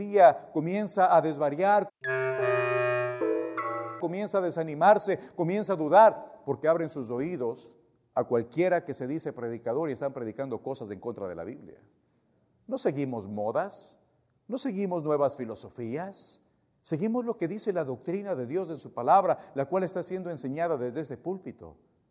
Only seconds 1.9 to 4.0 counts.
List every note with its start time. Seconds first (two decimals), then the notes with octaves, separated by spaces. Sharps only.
2.04 C3 G#6
2.39 B2 G4
3.21 E4 A4 B4
3.57 A#2 C#6 E6 B6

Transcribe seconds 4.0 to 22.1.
comienza a desanimarse, comienza a dudar, porque abren sus oídos a cualquiera que se dice predicador y están predicando cosas en contra de la Biblia. No seguimos modas, no seguimos nuevas filosofías, seguimos lo que dice la doctrina de Dios en su palabra, la cual está siendo enseñada desde este púlpito.